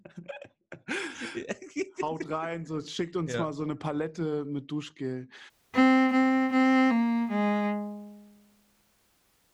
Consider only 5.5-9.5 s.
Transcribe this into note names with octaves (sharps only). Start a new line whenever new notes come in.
C4
C4
C4
A#3
G#3